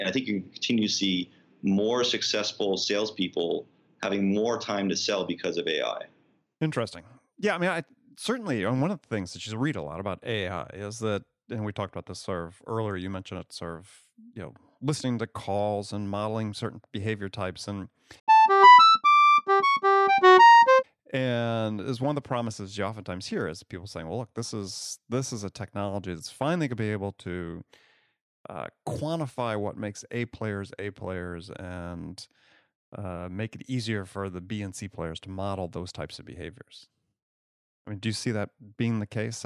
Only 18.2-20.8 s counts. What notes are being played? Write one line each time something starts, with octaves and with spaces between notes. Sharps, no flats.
A5
G4
B5
E6
D6
G4
C#6
G4
G5
F#4
A#5
C5